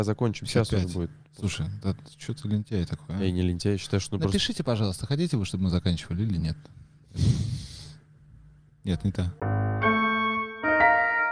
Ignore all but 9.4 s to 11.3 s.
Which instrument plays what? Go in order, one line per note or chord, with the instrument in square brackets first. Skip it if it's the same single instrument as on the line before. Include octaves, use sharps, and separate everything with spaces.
[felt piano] G#1
[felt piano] A3 G6 C#7 [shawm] C#6
[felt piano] D#4 D#5 [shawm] A#4
[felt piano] F5 A#5 B6